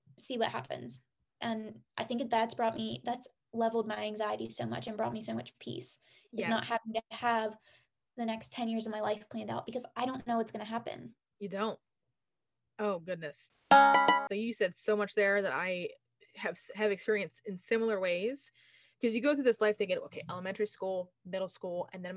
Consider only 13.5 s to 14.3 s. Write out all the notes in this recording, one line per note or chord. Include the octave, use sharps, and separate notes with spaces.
G#3 C#4 A#5
B5
B5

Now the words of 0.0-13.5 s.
see what happens. And I think that's brought me, that's leveled my anxiety so much and brought me so much peace is not having to have the next 10 years of my life planned out because I don't know what's going to happen. You don't. Oh goodness.